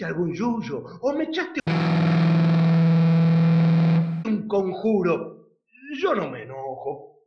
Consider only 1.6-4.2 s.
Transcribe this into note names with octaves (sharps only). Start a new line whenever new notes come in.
E3 F#3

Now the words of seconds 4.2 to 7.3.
un conjuro? Yo no me enojo,